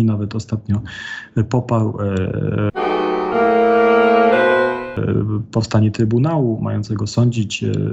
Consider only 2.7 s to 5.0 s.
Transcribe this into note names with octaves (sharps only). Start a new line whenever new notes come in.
F#3 G#3 A3 B3 D#4 G4
A2 A#3
B2 E4 B4 C5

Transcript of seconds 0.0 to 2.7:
Nawet ostatnio y, poparł e,